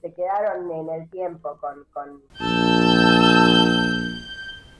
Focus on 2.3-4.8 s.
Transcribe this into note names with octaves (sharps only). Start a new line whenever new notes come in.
A#1 A5 E6 G6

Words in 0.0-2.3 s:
se quedaron en el tiempo con, con,